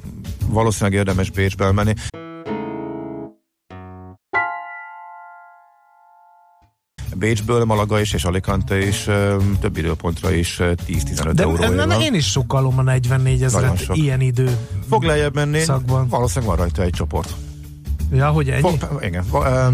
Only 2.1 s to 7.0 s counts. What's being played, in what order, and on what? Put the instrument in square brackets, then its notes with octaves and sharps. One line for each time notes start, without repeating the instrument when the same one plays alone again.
[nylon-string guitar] E3
E2 C#3 G#3 A3 D#4
F#2
[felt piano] F5 G#5 A5 C6 F6 B6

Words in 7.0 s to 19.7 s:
Bécsből Malaga is és Alicante is több időpontra is 10-15 euró. De én is sokalom a 44 ezeret ilyen idő Fog lejjebb menni, szakban. valószínűleg van rajta egy csoport. Ja, hogy ennyi? Fog, igen.